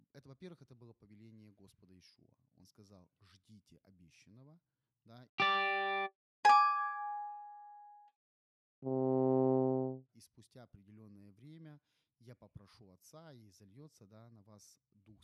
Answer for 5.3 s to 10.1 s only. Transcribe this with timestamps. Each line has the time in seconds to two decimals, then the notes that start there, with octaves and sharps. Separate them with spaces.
5.40 G4 D5
6.45 G#5 D6
8.85 C3